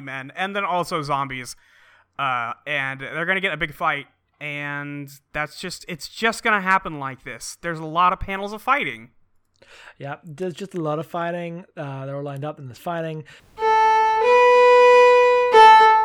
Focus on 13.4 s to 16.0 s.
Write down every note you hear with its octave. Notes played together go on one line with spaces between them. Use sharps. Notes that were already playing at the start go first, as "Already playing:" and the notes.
A4
B4
A4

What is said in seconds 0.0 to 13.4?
men and then also zombies. Uh, and they're going to get a big fight. And that's just, it's just going to happen like this. There's a lot of panels of fighting. yeah there's just a lot of fighting uh, they're all lined up and there's fighting